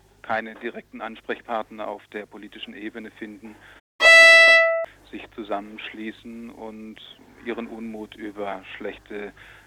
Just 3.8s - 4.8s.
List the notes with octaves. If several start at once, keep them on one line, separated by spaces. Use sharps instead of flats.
E5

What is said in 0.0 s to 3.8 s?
keine direkten Ansprechpartner auf der politischen Ebene finden,